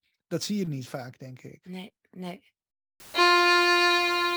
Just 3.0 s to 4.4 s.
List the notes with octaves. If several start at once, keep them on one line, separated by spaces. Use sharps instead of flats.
F4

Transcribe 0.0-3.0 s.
dat zie je niet vaak, denk ik. Nee, nee.